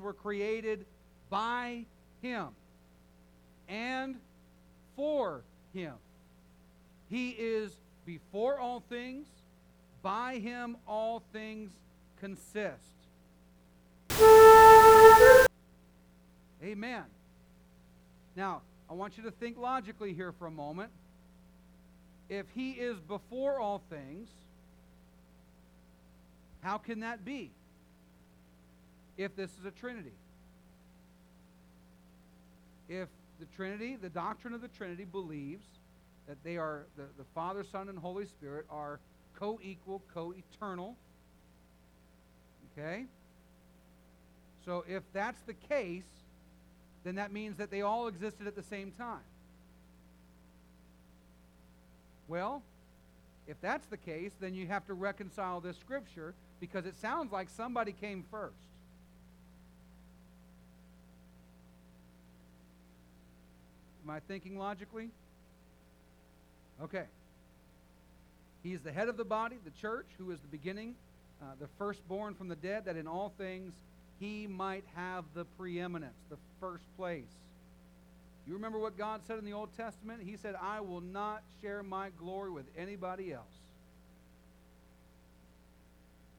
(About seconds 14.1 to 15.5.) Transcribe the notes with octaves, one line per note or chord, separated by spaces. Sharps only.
A4
B4
C5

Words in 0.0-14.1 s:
were created by him and for him. He is before all things by him all things consist.